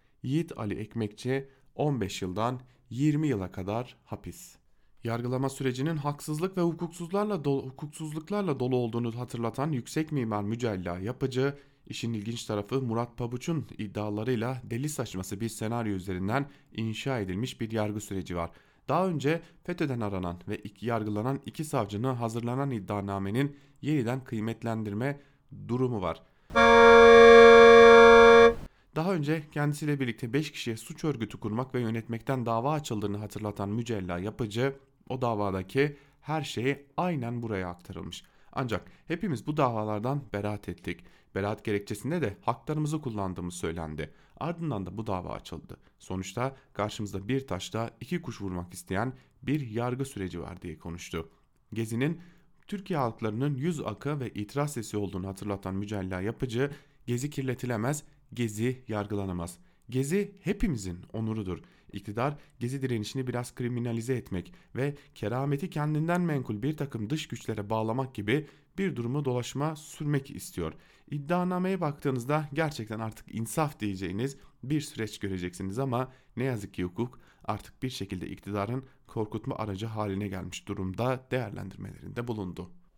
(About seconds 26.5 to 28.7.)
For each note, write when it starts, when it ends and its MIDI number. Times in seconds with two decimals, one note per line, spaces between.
26.56 28.46 58
26.56 28.46 70
26.56 28.46 73
26.56 28.46 86